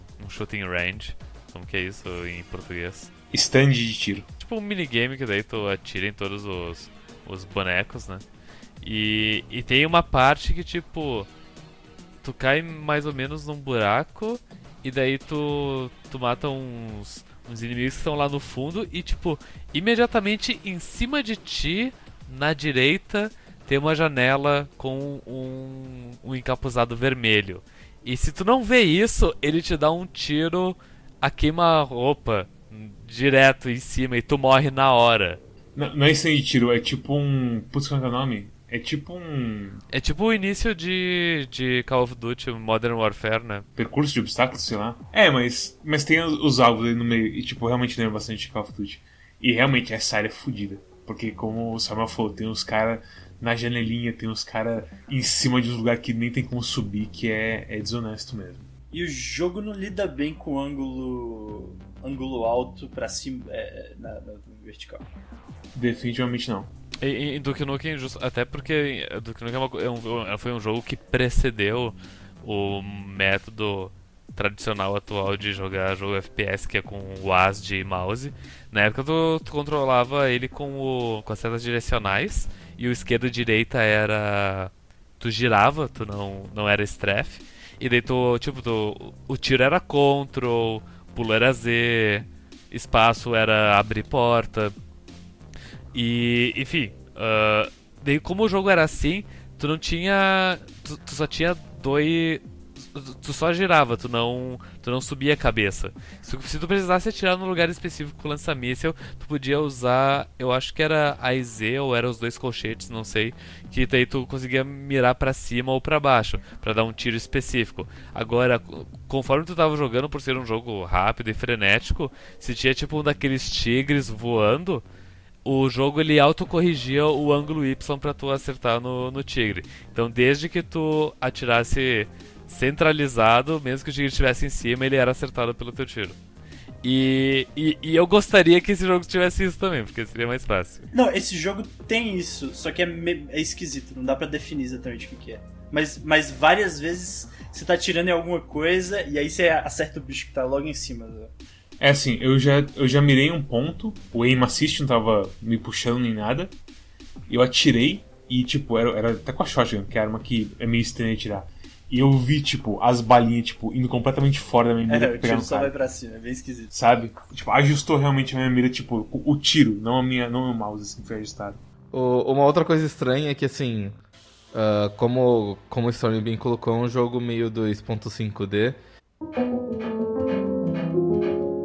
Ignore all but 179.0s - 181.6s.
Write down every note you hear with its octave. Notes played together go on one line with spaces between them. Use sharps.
D#4
B3
B3
A3
A3
A3
C4
G3
C4
E3
E3
F4
G#3
C#4
C#4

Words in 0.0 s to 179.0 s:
um shooting range. Como que é isso em português? Stand de tiro. Tipo um minigame que daí tu atira em todos os, os bonecos, né? E, e tem uma parte que tipo. Tu cai mais ou menos num buraco e daí tu, tu mata uns, uns inimigos que estão lá no fundo e tipo, imediatamente em cima de ti, na direita, tem uma janela com um, um encapuzado vermelho. E se tu não vê isso, ele te dá um tiro a queima-roupa direto em cima e tu morre na hora. Não, não é stand de tiro, é tipo um. Putz, qual é que é o nome? É tipo um. É tipo o início de, de Call of Duty Modern Warfare, né? percurso de obstáculos, sei lá. É, mas, mas tem os, os alvos ali no meio. E, tipo, realmente lembra bastante de Call of Duty. E realmente essa área é fodida. Porque, como o Samuel falou, tem uns caras na janelinha, tem uns caras em cima de um lugar que nem tem como subir, que é, é desonesto mesmo. E o jogo não lida bem com ângulo ângulo alto pra cima, é, na, na vertical. Definitivamente não. E, e Duke Nukem, até porque Duke Nukem é uma co- é um- foi um jogo que precedeu o método tradicional atual de jogar jogo FPS, que é com o WASD e mouse. Na época tu, tu controlava ele com, o, com as setas direcionais e o esquerda e direita era. Tu girava, tu não, não era strafe. E daí tu, tipo, tu, o tiro era control, pulo era Z, espaço era abrir porta. E, enfim, ah, daí como o jogo era assim, tu não tinha. Tu, tu só tinha dois. tu- só girava, tu não, tu não subia a cabeça. Se, se tu precisasse atirar num lugar específico com lança-míssel, tu podia usar, eu acho que era a IZ ou era os dois colchetes, não sei, que daí tu conseguia mirar pra cima ou pra baixo, pra dar um tiro específico. Agora, co- conforme tu tava jogando, por ser um jogo rápido e frenético, se tinha tipo um daqueles tigres voando, o jogo ele autocorrigia o ângulo Y pra tu acertar no, no tigre. Então, desde que tu atirasse centralizado, mesmo que o tigre estivesse em cima, ele era acertado pelo teu tiro. E, e, e eu gostaria que esse jogo tivesse isso também, porque seria mais fácil. Não, esse jogo tem isso, só que é, me- é esquisito, não dá pra definir exatamente o que, é. Mas, mas várias vezes você tá atirando em alguma coisa e aí você acerta o bicho que tá logo em cima. né? É assim, eu já, eu já mirei um ponto, o aim assist não tava me puxando nem nada. Eu atirei e, tipo, era, era até com a shotgun, que é a arma que é meio estranha tirar. E eu vi, tipo, as balinhas, tipo, indo completamente fora da minha mira É, pra o tiro só vai pra cima, é bem esquisito. Sabe? Tipo, ajustou realmente a minha mira, tipo, o, o tiro, não a minha, não o mouse, assim, foi ajustado. O- uma outra coisa estranha é que, assim, ah, como, como o Storm bem colocou, é um jogo meio 2.5D,